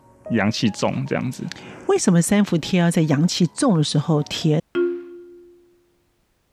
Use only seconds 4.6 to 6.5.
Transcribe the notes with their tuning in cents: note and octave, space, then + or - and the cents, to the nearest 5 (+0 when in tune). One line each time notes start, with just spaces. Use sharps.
C#4 -25 F4 +0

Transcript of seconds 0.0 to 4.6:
阳气重这样子，为什么三伏贴要在阳气重的时候贴？